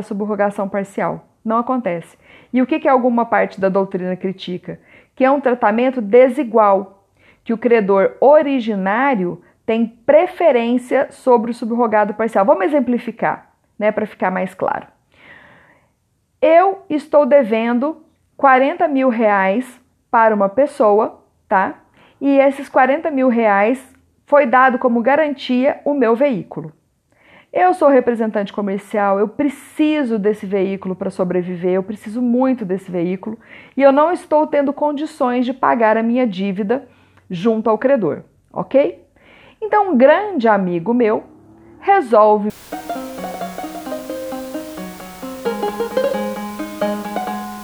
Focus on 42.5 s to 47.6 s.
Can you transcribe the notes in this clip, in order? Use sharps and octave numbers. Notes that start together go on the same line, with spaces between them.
D#4 F#5
F5
C4
F#3
F#5
F#5
F#3 F5
F#5
D#4
F5
C4
D#5
D#4 C5
C4
D#4
F#3
F#3
C4
G#3 A#4
G#4
G#3
A#4
G#3
C5
C#5
G#3 C5
G#3
D#4
G#3 D#5
G#3
F#5
G#3